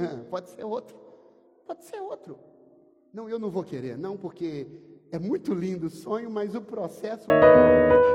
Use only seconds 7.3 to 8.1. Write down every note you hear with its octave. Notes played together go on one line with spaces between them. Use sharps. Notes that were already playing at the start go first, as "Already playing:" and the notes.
Already playing: D#3 A#3 C#5 D#5 E5
B4 D#5
E2
B4
B4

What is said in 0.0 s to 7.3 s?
Pode ser outro. Pode ser outro. Não, eu não vou querer, não, porque é muito lindo o sonho, mas o processo